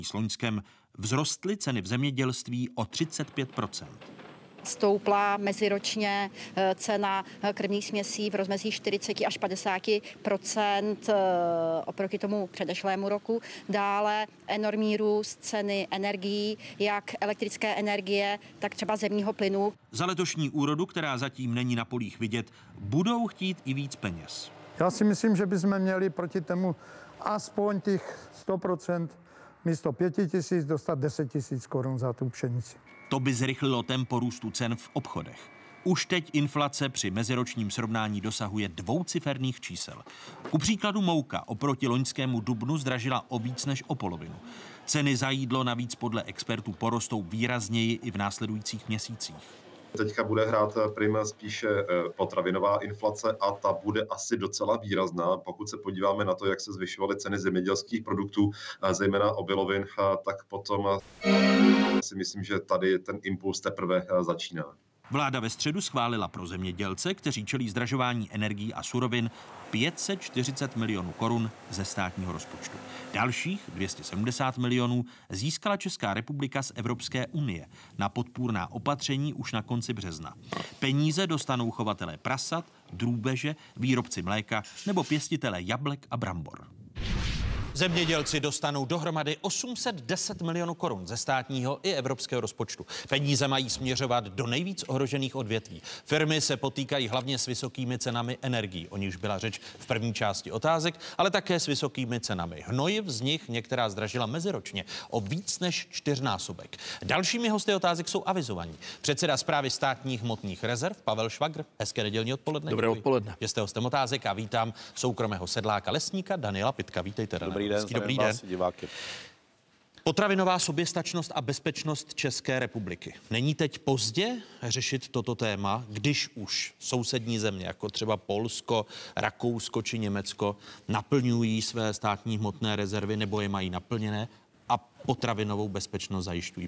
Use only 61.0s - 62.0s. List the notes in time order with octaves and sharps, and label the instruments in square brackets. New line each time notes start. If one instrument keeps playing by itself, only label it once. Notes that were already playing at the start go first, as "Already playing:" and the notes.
[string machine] G3 C4 A#4 D#5 E5 C#7
G#3 C4 F#4 A#4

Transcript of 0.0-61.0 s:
s Loňskem, vzrostly ceny v zemědělství o 35 stoupla meziročně eh, cena eh, krmných směsí v rozmezí 40 až 50 eh, oproti tomu předešlému roku. Dále enormní růst ceny energií, jak elektrické energie, tak třeba zemního plynu. Za letošní úrodu, která zatím není na polích vidět, budou chtít i víc peněz. Já si myslím, že bychom měli proti tomu aspoň těch 100% místo 5 tisíc dostat 10 tisíc korun za tu pšenici. To by zrychlilo tempo růstu cen v obchodech. Už teď inflace při meziročním srovnání dosahuje dvouciferných čísel. Ku příkladu mouka oproti loňskému dubnu zdražila o víc než o polovinu. Ceny za jídlo navíc podle expertů porostou výrazněji i v následujících měsících. Teďka bude hrát prim spíše eh, potravinová inflace a ta bude asi docela výrazná. Pokud se podíváme na to, jak se zvyšovaly ceny zemědělských produktů, eh, zejména obilovin, eh, tak potom